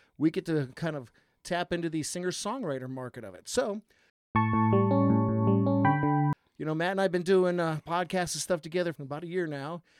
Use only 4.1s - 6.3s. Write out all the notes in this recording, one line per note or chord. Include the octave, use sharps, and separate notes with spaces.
A2 A5 C#6
A2
G3
C#4
A2
A2
G3
C#4
D3 G5 B5
D3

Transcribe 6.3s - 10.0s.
you know, Matt and I have been doing uh, podcasts and stuff together for about a year now,